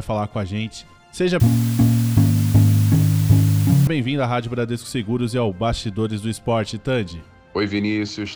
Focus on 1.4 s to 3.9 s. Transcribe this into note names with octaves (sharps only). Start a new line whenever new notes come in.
A#2 A#3 C#4
A#2 A#3 C#4
G#2 D#3 A#3 C#4
G#2 D#3 A#3 C#4
G#2 D#3 C#4
G#2 D#3 C#4
C#3 F3 C#4